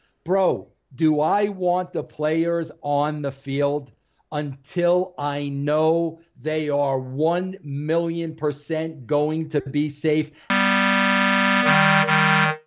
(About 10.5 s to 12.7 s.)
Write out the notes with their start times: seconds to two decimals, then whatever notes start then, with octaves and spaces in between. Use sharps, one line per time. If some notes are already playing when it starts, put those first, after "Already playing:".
Already playing: G3 B3
11.65 D#3 G3
12.06 D#3 G3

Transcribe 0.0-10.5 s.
Bro, do I want the players on the field until I know they are 1 million percent going to be safe?